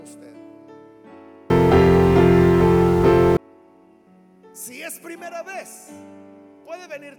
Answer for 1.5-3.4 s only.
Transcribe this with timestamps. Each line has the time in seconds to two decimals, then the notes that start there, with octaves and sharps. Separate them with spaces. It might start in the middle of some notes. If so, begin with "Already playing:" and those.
Already playing: F2 C3 F3 A4 A#4
1.71 F2 G4
2.15 C3 F3 F4
2.60 F2 A4
3.03 C3 F3 A4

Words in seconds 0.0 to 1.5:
usted.